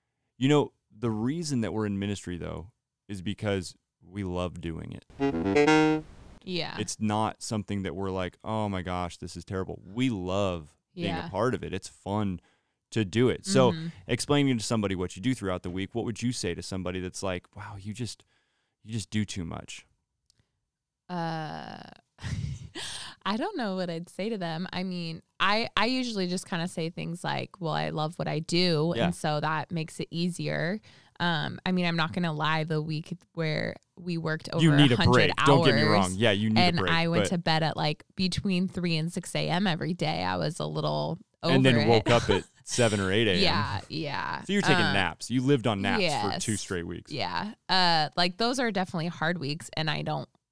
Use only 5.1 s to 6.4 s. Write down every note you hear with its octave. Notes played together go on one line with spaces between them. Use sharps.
C#3
E2
G2
D3
D#3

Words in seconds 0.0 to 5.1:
you know, the reason that we're in ministry though is because we love doing it.